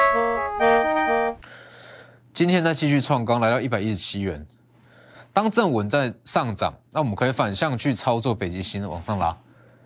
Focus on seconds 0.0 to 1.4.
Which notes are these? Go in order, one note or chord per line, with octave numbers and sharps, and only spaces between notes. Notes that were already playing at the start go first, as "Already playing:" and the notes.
Already playing: C#5 E5
A#3
G#4
A#3 D#5 G5
D#4
D#5 G5
A#3